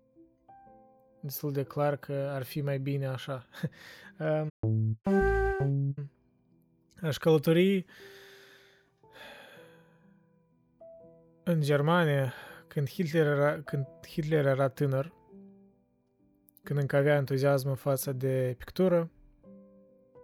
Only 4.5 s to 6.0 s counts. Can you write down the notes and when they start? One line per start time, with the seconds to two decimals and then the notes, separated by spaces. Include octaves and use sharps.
4.63 A2
5.07 G3 G4
5.21 A1
5.60 C#3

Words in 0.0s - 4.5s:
destul de clar că ar fi mai bine așa.